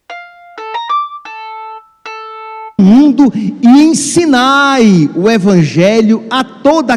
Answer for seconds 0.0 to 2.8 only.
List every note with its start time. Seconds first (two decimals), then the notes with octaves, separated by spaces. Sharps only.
0.10 F5
0.58 A4
0.74 A#5
0.89 D6
1.25 A4
2.06 A4